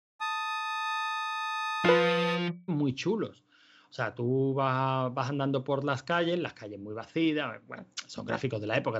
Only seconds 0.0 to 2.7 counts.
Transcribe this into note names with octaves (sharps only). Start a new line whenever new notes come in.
A5 D#6
F3 F4 B4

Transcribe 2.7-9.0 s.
muy chulos. O sea, tú vas, vas, andando por las calles, las calles muy vacías, bueno, son gráficos de la época,